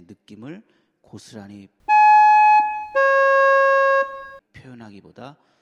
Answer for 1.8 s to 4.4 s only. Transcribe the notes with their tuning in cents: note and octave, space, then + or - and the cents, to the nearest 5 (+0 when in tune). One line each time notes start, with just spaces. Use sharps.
G#5 +35
C#5 -30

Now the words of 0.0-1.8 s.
느낌을 고스란히